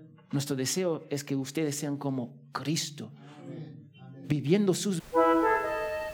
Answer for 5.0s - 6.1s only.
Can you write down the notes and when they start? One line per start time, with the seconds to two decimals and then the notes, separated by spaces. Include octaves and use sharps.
5.14 E4 B4 G#5
5.41 G#4 A4
5.61 D#5 A5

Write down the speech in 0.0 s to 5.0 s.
Nuestro deseo es que ustedes sean como Cristo, viviendo sus